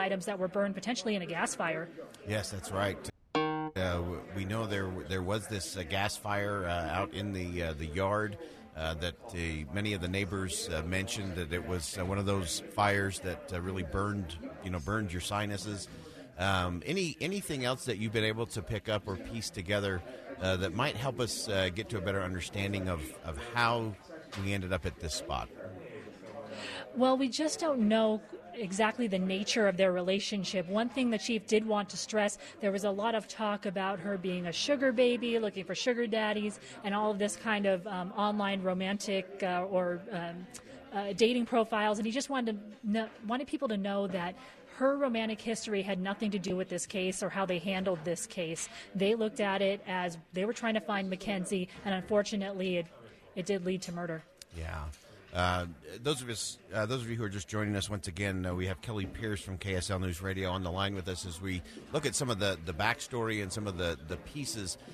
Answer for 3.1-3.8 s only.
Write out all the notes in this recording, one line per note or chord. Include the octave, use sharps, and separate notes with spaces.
D#3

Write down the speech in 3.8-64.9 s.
Uh, we know there there was this uh, gas fire uh, out in the uh, the yard. Uh, that many of the neighbors uh, mentioned that it was one of those fires that really burned, you know, burned your sinuses. Um, any anything else that you've been able to pick up or piece together uh, that might help us uh, get to a better understanding of, of how we ended up at this spot? Well, we just don't know exactly the nature of their relationship. One thing the chief did want to stress there was a lot of talk about her being a sugar baby, looking for sugar daddies, and all of this kind of um, online romantic uh, or um, uh, dating profiles. And he just wanted know, wanted people to know that her romantic history had nothing to do with this case or how they handled this case. They looked at it as they were trying to find Mackenzie, and unfortunately, it, it did lead to murder. Yeah. Uh, those of us, uh, those of you who are just joining us once again, uh, we have Kelly Pierce from KSL News Radio on the line with us as we look at some of the, the backstory and some of the the pieces.